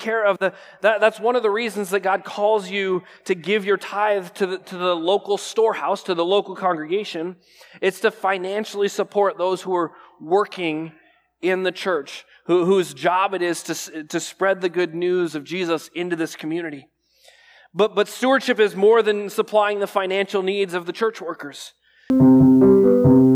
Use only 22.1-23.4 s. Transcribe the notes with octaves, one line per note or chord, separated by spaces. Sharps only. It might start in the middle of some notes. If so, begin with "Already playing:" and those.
Already playing: C4
C3
C3
G3
B3
C3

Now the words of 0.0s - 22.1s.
care of the. That, that's one of the reasons that God calls you to give your tithe to the, to the local storehouse, to the local congregation. It's to financially support those who are working in the church, who, whose job it is to, to spread the good news of Jesus into this community. But, but stewardship is more than supplying the financial needs of the church workers.